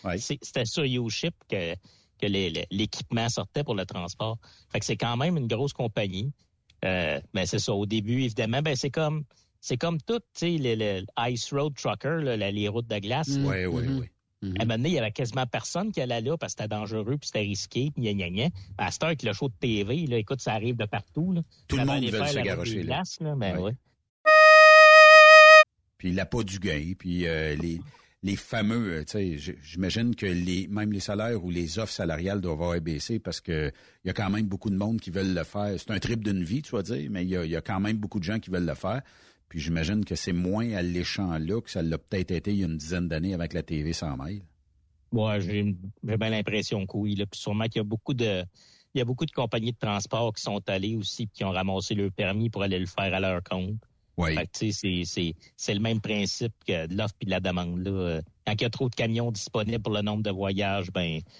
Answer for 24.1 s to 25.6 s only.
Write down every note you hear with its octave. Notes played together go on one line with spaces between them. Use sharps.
D#5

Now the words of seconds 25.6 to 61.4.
Puis la pas du gain, puis euh, les les fameux, euh, tu sais, j'imagine que les même les salaires ou les offres salariales doivent avoir baissé parce que il y a quand même beaucoup de monde qui veulent le faire. C'est un trip d'une vie, tu vas dire, mais il y a, y a, quand même beaucoup de gens qui veulent le faire. Puis j'imagine que c'est moins alléchant-là que ça l'a peut-être été il y a une dizaine d'années avec la TV sans mail. Ouais, j'ai bien l'impression que oui. Là. Puis sûrement qu'il y a beaucoup de il y a beaucoup de compagnies de transport qui sont allées aussi qui ont ramassé leur permis pour aller le faire à leur compte. Oui. c'est, c'est, c'est le même principe que l'offre et de la demande. Là. Quand il y a trop de camions disponibles pour le nombre de voyages, ben